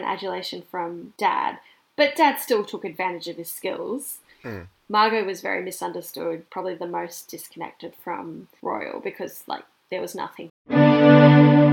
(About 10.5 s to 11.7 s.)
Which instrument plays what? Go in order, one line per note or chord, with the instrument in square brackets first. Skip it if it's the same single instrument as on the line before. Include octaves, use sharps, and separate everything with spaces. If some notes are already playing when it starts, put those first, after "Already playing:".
[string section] D3 B3 D4